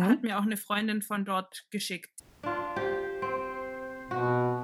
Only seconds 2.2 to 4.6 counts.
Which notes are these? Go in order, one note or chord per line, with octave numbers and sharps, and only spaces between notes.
D4 F4
G4 C5
C4
B2 F#4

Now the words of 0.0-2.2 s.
hat mir auch eine Freundin von dort geschickt.